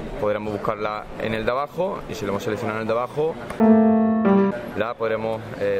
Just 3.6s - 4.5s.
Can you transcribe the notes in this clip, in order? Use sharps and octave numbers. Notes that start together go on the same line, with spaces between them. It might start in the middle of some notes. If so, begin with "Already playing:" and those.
Already playing: A3 A#3
G3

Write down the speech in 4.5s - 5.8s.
la podremos